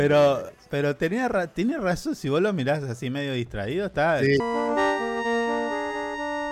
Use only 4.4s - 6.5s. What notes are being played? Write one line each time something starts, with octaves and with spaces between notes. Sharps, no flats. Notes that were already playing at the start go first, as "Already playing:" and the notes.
Already playing: A#3 B5
D4
G4 A#5
A#3
A#3
D4
G#4
D4
D4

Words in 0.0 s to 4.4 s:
pero, pero tenía, ra- tiene razón, si vos lo mirás así medio distraído, está Sí,